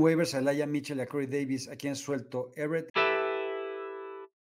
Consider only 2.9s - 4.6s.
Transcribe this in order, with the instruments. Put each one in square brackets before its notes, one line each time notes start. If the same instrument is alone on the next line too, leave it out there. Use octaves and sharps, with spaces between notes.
[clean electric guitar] E4 G4 A4 B4 E5